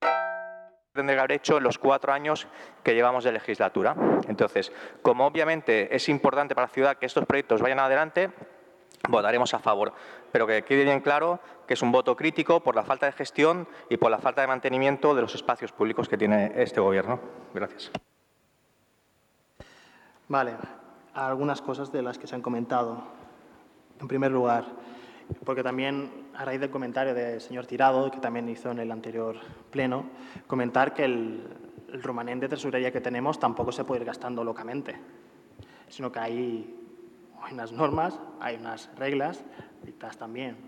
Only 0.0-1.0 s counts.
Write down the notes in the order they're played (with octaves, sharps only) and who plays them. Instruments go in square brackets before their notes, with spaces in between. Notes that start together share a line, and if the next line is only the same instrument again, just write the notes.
[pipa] F#3 E5 G5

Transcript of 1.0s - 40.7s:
tendría que haber hecho en los cuatro años que llevamos de legislatura. Entonces, como obviamente es importante para la ciudad que estos proyectos vayan adelante, votaremos a favor. Pero que quede bien claro que es un voto crítico por la falta de gestión y por la falta de mantenimiento de los espacios públicos que tiene este Gobierno. Gracias. Vale, algunas cosas de las que se han comentado. En primer lugar, porque también a raíz del comentario del señor Tirado, que también hizo en el anterior pleno, comentar que el, el de tesorería que tenemos tampoco se puede ir gastando locamente, sino que hay unas normas, hay unas reglas dictadas también